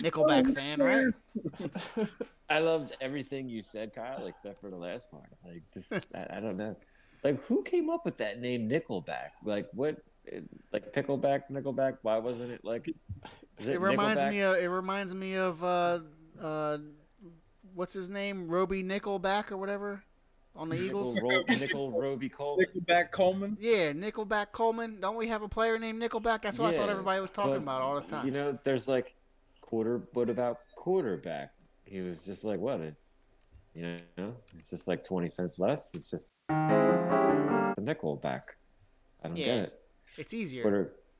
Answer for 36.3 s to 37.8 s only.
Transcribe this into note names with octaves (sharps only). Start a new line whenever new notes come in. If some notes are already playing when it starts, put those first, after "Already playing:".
D#3
G#3 C4 E4
F3
G#3 C#4 E4 G4
D3
G3 A#3